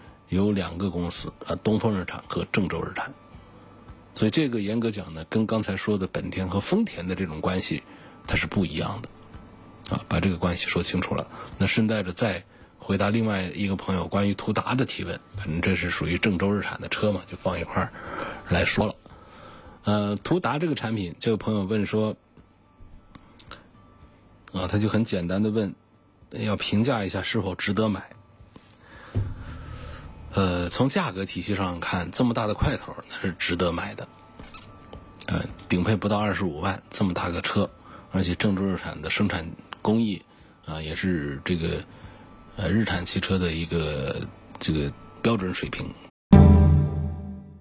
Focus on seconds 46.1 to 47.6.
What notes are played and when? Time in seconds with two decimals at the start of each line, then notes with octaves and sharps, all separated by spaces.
46.33 E2 D3 G3